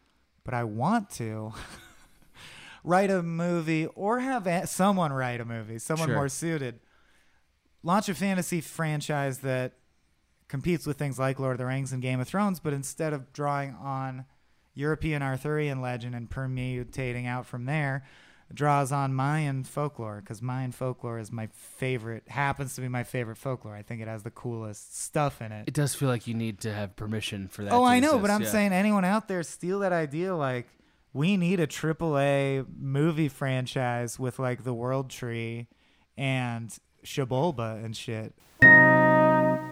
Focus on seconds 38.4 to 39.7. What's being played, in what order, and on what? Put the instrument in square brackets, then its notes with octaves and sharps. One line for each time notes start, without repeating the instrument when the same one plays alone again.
[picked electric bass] C3 F#3 [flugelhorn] D#4 [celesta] A#6